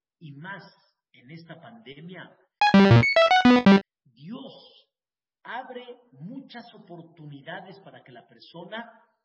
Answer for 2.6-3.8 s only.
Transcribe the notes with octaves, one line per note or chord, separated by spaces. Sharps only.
G#5
G3
A#2
C#7
E5
F#5
B3
G3